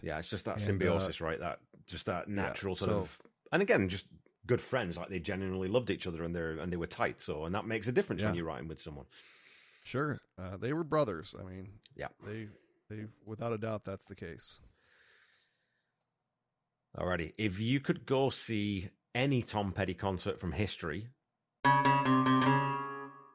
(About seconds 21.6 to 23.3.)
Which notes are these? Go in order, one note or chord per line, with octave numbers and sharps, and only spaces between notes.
C#3
C#3
C3
C3
C3
C#3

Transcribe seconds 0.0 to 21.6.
Yeah, it's just that And, symbiosis, right? That just that natural sort so- of, and again, just good friends. Like they genuinely loved each other and they're and they were tight. So, and that makes a difference when you're writing with someone. Sure, uh, they were brothers. I mean, Yeah. they they without a doubt that's the case. Alrighty, if you could go see any Tom Petty concert from history,